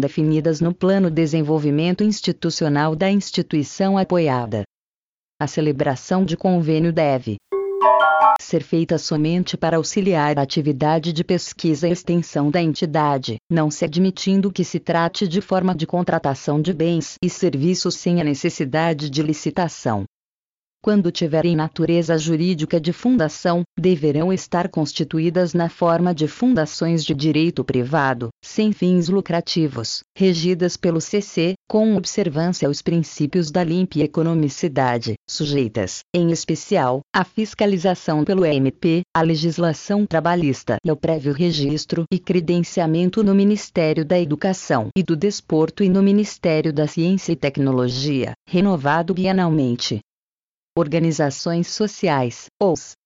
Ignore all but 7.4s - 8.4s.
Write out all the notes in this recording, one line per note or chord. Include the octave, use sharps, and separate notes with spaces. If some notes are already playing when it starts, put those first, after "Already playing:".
G4
D#5 E5 A5 B5 C#6
D#5 G5 C#6 F6 G7
G#5 A5 C#6 E6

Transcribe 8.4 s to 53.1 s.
ser feita somente para auxiliar a atividade de pesquisa e extensão da entidade, não se admitindo que se trate de forma de contratação de bens e serviços sem a necessidade de licitação quando tiverem natureza jurídica de fundação, deverão estar constituídas na forma de fundações de direito privado, sem fins lucrativos, regidas pelo CC, com observância aos princípios da limpa economicidade, sujeitas, em especial, à fiscalização pelo MP, à legislação trabalhista e ao prévio registro e credenciamento no Ministério da Educação e do Desporto e no Ministério da Ciência e Tecnologia, renovado bienalmente. Organizações sociais, OS,